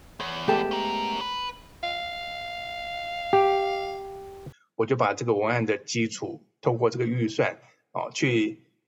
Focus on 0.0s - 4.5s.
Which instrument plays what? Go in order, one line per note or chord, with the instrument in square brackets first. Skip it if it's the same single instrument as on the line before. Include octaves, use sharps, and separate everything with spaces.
[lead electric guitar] E2 [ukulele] C#5
[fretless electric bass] G#3 A3 B3 [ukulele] G4 A4 A5
[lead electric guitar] C#4 A#4
B4
[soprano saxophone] F5
[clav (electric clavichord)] G4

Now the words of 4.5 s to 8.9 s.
我就把这个文案的基础透过这个预算哦去